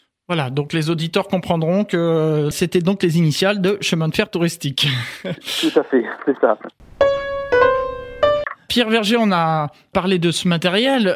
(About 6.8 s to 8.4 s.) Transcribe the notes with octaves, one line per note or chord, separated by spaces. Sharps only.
C#5
B4
C5
D5